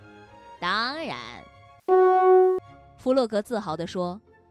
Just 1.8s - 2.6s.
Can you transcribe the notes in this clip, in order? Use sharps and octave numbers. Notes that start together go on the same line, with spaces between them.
F#4